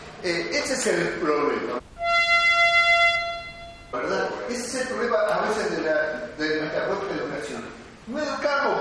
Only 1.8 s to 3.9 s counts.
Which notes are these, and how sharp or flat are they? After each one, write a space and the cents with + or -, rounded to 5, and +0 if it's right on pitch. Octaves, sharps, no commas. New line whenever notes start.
F5 -40